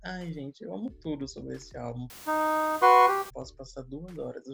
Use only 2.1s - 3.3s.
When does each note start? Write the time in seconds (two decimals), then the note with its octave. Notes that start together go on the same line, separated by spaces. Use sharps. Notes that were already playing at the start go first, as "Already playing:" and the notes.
2.27 D#4
2.82 F#4 B4 C6 C#6
3.08 G4